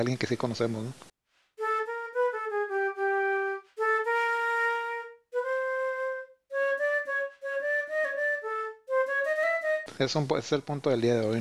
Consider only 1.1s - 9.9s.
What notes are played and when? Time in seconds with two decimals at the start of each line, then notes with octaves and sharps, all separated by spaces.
1.59 A4
1.87 A#4
2.14 B4
2.32 A4
2.50 G#4
2.68 G4
2.96 G4
3.78 A4
4.05 A#4
5.33 B4
5.43 C5
6.52 C#5
6.79 D5
7.07 C#5
7.43 C#5
7.61 D5
7.89 D#5
8.05 C#5
8.16 D5
8.43 A4
8.89 C5
9.07 C#5
9.25 D#5
9.36 D#5
9.43 E5
9.62 D#5